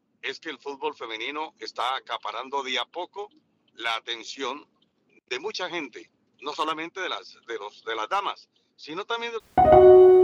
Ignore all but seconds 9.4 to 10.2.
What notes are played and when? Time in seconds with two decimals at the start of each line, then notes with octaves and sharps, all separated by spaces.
9.58 F#5
9.65 D#5
9.72 F#4 F#5